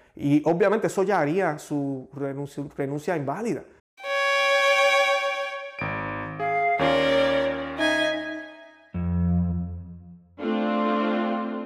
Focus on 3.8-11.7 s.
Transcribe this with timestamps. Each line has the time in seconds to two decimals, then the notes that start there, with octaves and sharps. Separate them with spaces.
4.04 C#5 G5
5.79 G#1 D7
6.40 G#4 F5
6.79 D#2 C#4 F4 A#4 C#5 D5
7.78 D#4 E5 G#5
8.94 F2
10.40 A3 C4 D4 F4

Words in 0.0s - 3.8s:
Y obviamente eso ya haría su renuncia, renuncia inválida.